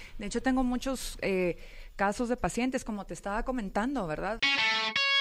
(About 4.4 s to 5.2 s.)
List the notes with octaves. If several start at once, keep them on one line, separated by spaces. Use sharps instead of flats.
C#4
A3
C#5